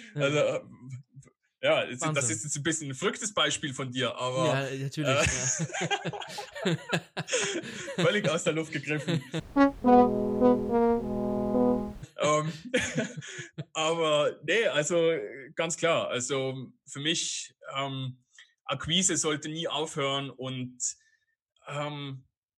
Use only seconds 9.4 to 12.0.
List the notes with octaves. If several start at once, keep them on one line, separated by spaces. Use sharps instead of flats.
C#4
B2 G#3 B3
B3
A#3
B2 G#3
B3